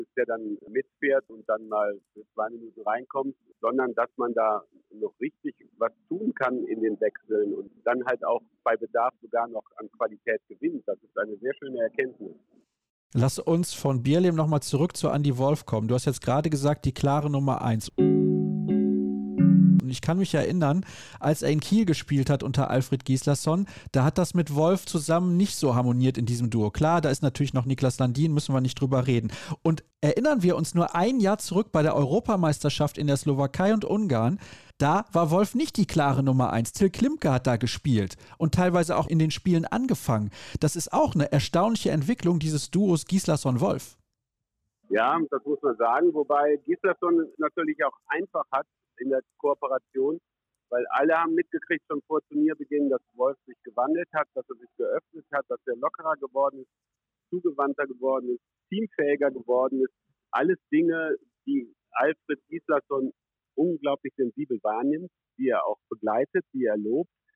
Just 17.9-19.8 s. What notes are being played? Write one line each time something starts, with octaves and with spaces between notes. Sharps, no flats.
D#3 G#3 C#4 F#4
G#3 C#4 F#4
D#3 F#3 C#4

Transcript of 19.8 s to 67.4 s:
Und ich kann mich erinnern, als er in Kiel gespielt hat unter Alfred Gislason, da hat das mit Wolf zusammen nicht so harmoniert in diesem Duo. Klar, da ist natürlich noch Niklas Landin, müssen wir nicht drüber reden. Und erinnern wir uns nur ein Jahr zurück bei der Europameisterschaft in der Slowakei und Ungarn. Da war Wolf nicht die klare Nummer eins. Till Klimke hat da gespielt und teilweise auch in den Spielen angefangen. Das ist auch eine erstaunliche Entwicklung dieses Duos Gislason-Wolf. Ja, das muss man sagen, wobei Gislason natürlich auch einfach hat in der Kooperation, weil alle haben mitgekriegt schon vor Turnierbeginn, dass Wolf sich gewandelt hat, dass er sich geöffnet hat, dass er lockerer geworden ist, zugewandter geworden ist, teamfähiger geworden ist. Alles Dinge, die Alfred Gislason unglaublich sensibel wahrnimmt, die er auch begleitet, die er lobt.